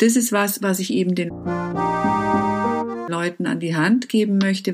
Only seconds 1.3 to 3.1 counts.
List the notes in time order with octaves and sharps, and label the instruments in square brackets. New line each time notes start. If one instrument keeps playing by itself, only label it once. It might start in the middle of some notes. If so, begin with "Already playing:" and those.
Already playing: [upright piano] A#1 F2
[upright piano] F3 [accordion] D4 F4
[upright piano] A#1 [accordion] D#4 G4
[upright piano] G#2
G#2
A#3
[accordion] G4
F4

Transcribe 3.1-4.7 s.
Leuten an die Hand geben möchte,